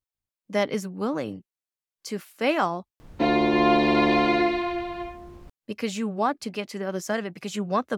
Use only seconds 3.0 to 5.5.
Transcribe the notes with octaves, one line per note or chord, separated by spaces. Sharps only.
D2 F4